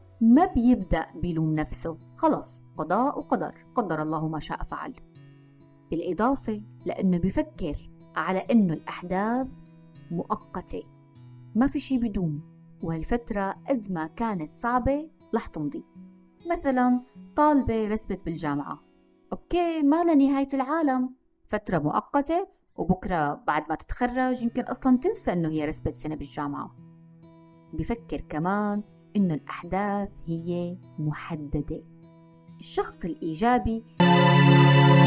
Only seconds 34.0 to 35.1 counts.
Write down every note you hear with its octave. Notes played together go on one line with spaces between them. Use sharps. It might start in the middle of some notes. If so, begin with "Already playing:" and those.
Already playing: C#3 F3 A5 B5
A5